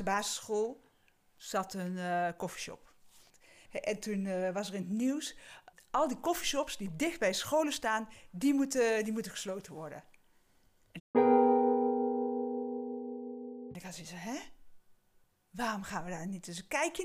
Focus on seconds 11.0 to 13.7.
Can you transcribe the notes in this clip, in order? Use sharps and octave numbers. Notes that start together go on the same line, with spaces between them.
B3 G#4 A#4 B4 G5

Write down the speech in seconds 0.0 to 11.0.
de basisschool zat een koffieshop. En toen was er in het nieuws... al die koffieshops die dicht bij scholen staan... die moeten, die moeten gesloten worden. En